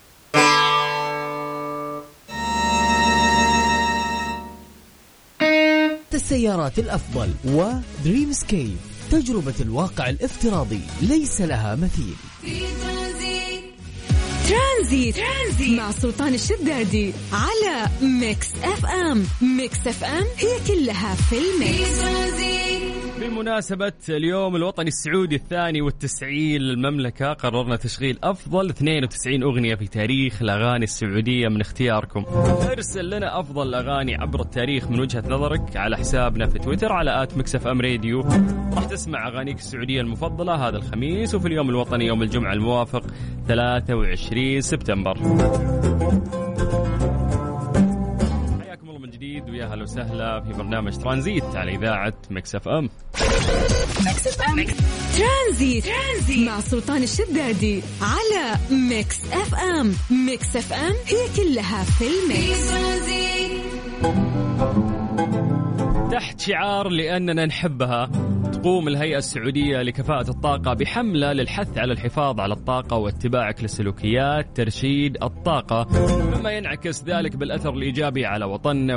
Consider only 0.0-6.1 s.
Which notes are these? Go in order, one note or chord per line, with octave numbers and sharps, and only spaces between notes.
D3 B3 B4
D2 G3 A#3 A#5 E6 A#6
D#4